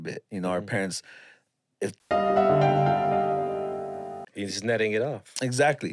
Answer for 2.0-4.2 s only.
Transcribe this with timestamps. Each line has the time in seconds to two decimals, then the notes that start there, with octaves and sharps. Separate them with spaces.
2.11 G3 D#5 F5
2.30 G3
2.36 E5 F#5
2.49 D3
2.61 F5 G5
2.68 D3
2.86 G3 F5 G5
3.05 G3
3.11 D#5 F5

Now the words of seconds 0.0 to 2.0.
bit. You know, our parents If,